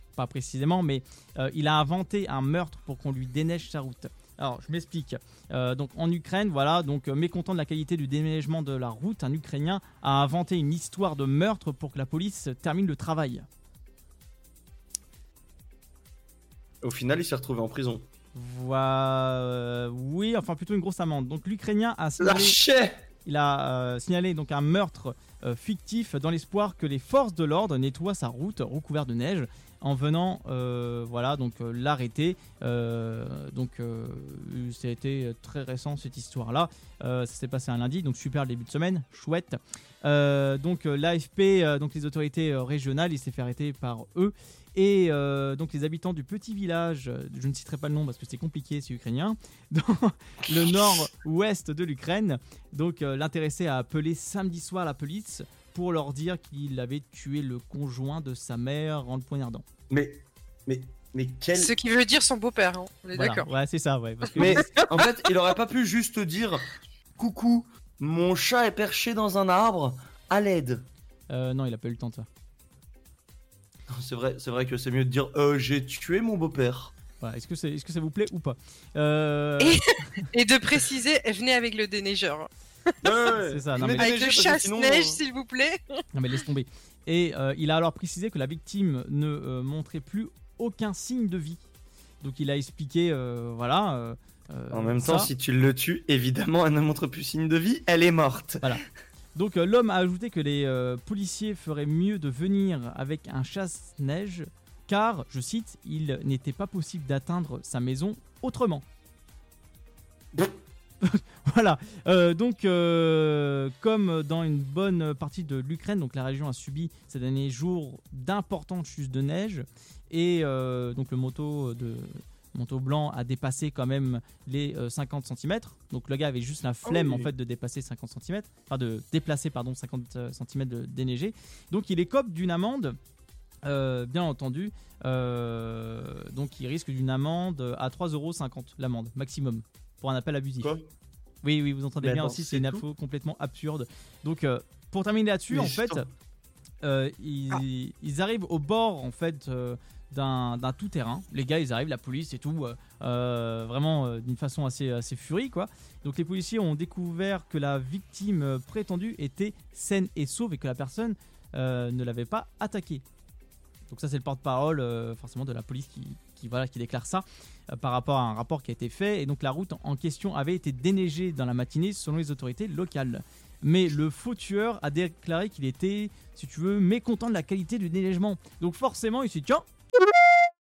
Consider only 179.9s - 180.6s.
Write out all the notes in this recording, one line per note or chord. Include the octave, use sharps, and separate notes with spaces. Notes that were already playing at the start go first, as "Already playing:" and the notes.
B4
F#4
G#4
F5